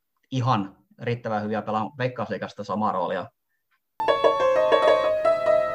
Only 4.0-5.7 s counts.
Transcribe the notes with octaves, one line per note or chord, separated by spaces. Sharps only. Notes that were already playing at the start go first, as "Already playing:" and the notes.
Already playing: A5
C#5
C#5
C5
D#5
C#5
D#5
C#5
D#5
E5
D#5